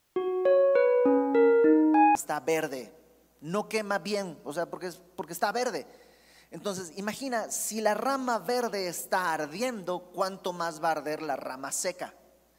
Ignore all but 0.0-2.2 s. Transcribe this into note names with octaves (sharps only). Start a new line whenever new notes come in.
F#4
C#5
B4
C#4
A#4
D#4
G#5